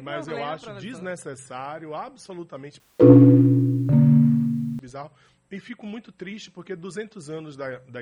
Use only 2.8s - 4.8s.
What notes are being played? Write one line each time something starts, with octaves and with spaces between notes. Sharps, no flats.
B2 C#4 D4 F4 A4 B4
D3 A#3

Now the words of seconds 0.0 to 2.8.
mas problema. Mas eu acho desnecessário, absolutamente